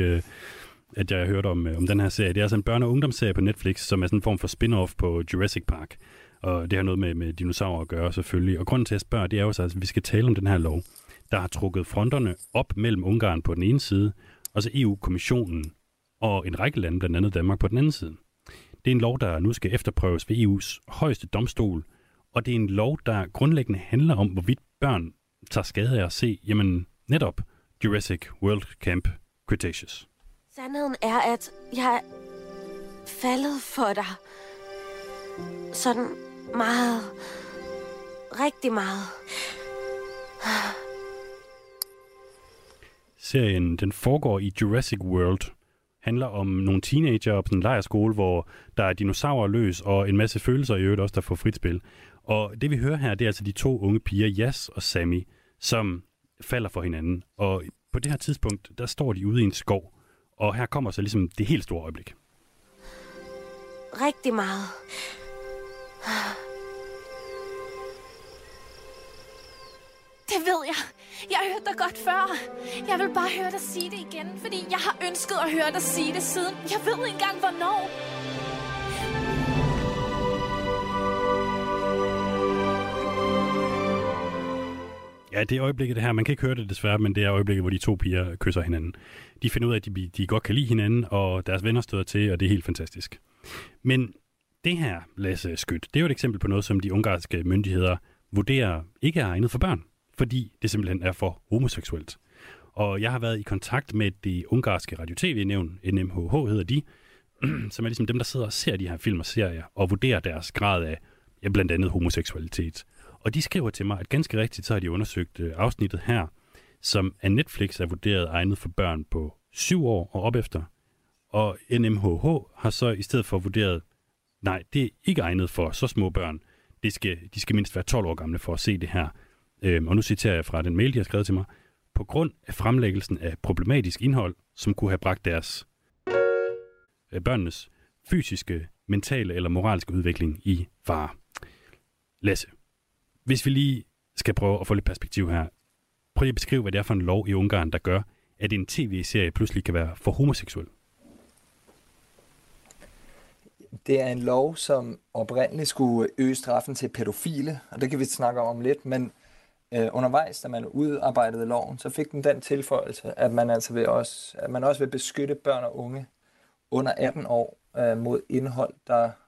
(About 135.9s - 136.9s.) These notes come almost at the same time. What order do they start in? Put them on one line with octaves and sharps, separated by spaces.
F#4 A#4 C#5